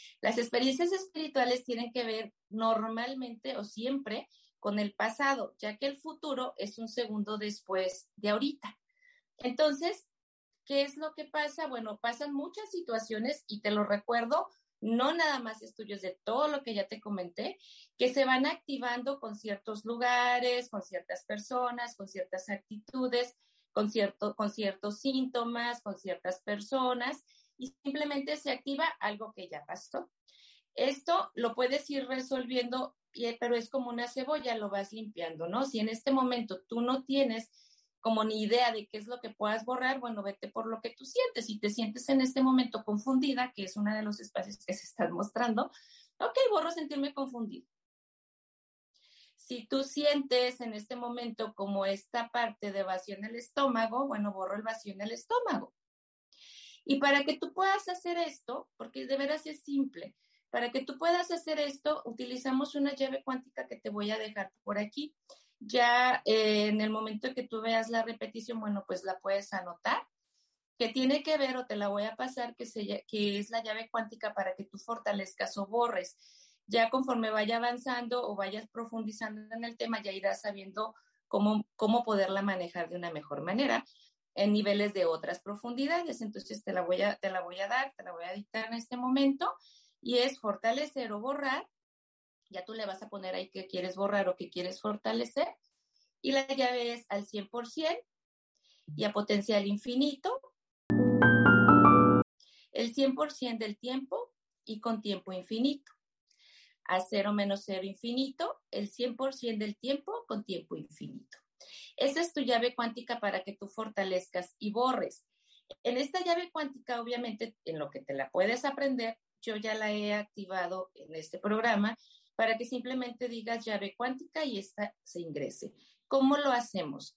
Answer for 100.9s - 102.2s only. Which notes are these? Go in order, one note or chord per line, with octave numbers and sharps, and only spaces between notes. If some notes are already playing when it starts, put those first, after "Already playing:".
Already playing: A#2 G3 D4 A6
B3
A#2 G6
G3 F6
D4 E6
D6
B3